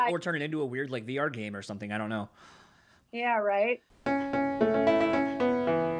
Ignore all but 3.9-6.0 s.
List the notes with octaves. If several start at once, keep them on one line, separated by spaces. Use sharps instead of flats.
C#4
C#4
A3
C#4
E4
E4
C#4
B3
E3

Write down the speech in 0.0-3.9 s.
like, or turn it into a weird like vr game or something i don't know yeah, right.